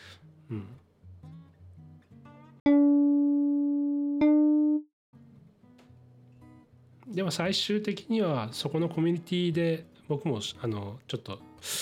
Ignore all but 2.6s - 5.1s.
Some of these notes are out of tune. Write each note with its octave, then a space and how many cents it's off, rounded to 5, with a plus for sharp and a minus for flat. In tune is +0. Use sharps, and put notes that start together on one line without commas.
D4 -40
D4 +40